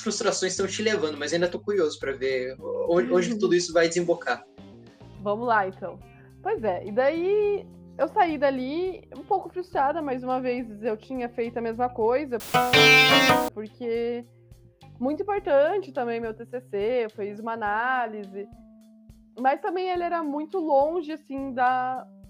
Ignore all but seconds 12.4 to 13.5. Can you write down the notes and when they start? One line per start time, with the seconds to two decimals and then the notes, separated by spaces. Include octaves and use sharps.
12.54 B3 E5 F#5
12.74 D3 C4 D4 E4
13.09 F3 C#4 D#4
13.29 B3 D#4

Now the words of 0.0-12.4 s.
frustrações estão te levando, mas ainda tô curioso para ver onde, onde tudo isso vai desembocar. Vamos lá, então. Pois é, e daí eu saí dali um pouco frustrada, mais uma vez eu tinha feito a mesma coisa,